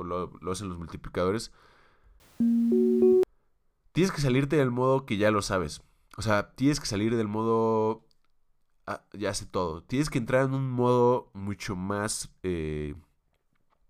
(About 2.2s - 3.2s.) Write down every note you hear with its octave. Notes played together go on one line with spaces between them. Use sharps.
A#3
F#4
F#4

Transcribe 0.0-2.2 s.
lo, hacen los multiplicadores,